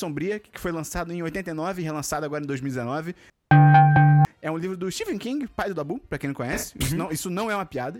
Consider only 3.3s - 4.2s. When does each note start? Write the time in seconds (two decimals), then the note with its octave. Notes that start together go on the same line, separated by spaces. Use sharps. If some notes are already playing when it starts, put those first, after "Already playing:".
3.51 D3 G5
3.74 G5
3.96 D3 G5